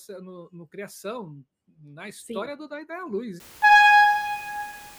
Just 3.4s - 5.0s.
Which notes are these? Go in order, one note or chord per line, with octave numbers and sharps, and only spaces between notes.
G#5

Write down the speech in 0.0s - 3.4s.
no, no criação, na história Sim. do Da Ideia Luz.